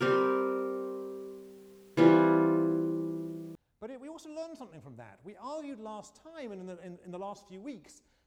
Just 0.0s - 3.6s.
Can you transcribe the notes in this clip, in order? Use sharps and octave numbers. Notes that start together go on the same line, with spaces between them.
G3 C4 G4 A#4
E3 G3 C4 F4